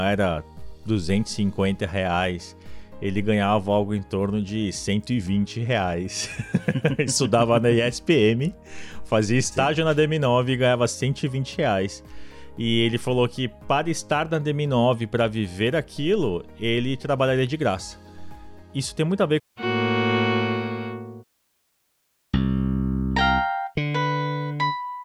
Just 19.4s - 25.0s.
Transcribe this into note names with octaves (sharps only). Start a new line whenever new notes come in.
A2 A#3 F#4
C2
F5 G5 A#5
D3
B4
B5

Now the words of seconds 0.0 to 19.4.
era 250 reais ele ganhava algo em torno de 120 reais. Estudava na ESPM, fazia estágio Sim. na DM9 e ganhava 120 reais. E ele falou que para estar na DM9, para viver aquilo, ele trabalharia de graça. Isso tem muito a ver